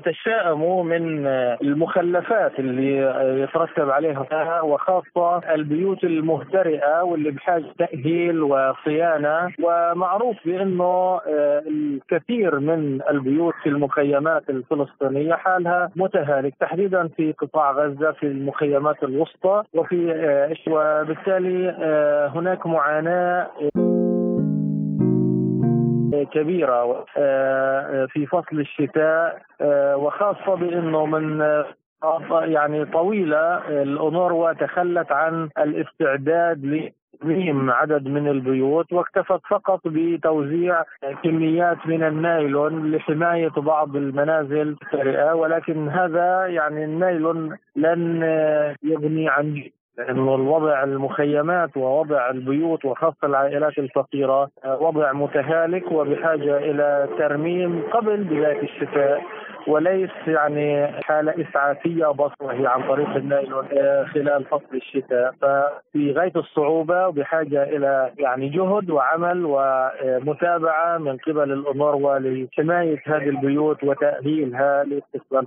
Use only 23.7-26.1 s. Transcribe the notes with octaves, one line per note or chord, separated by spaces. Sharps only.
F#3 A#3 F4 G#4 C5
D#3 G#3 C#4
C3 F#3 A#3 D#4 F#4
C3 D#3 A#3 F4